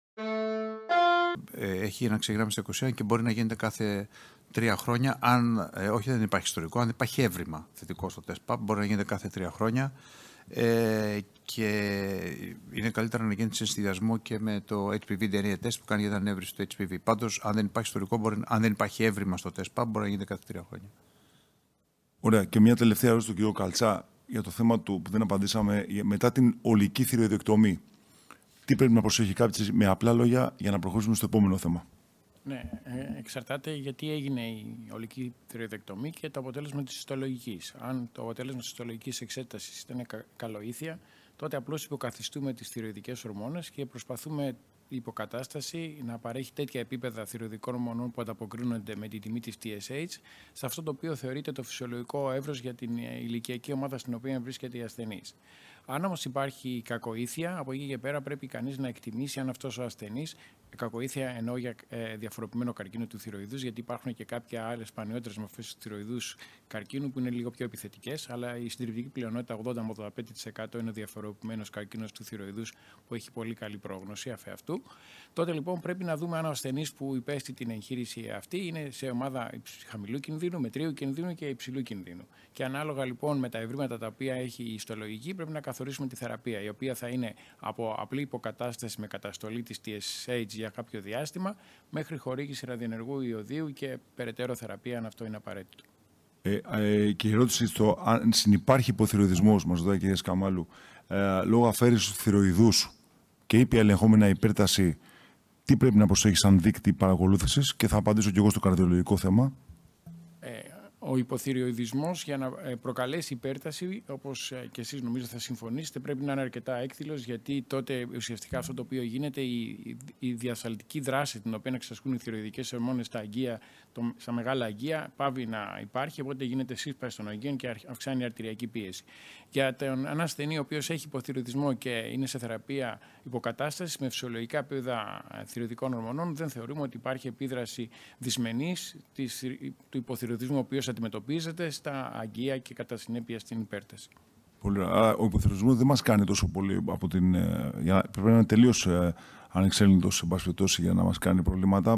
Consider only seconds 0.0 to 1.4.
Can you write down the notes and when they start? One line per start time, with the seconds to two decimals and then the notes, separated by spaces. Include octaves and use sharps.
0.18 A3
0.90 F4